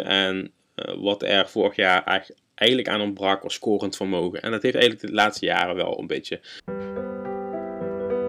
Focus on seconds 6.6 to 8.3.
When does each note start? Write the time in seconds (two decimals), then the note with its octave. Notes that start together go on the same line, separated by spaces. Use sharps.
6.68 G3 B4
6.96 B3 C5
7.25 G4
7.53 E4
7.81 G3 B4
8.00 B4
8.10 B3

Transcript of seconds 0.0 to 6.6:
En wat er vorig jaar eigenlijk eigenlijk aan ontbrak was scorend vermogen. En dat heeft eigenlijk de laatste jaren wel een beetje